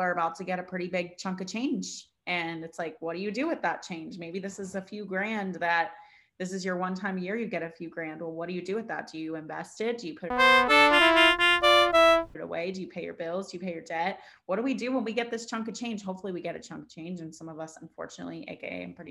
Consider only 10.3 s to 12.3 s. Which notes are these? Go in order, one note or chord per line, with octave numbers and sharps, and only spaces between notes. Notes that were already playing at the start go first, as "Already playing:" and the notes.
Already playing: B3
C5
D4 A4
F4
E4
F4
F4
F4 D5
E4 E5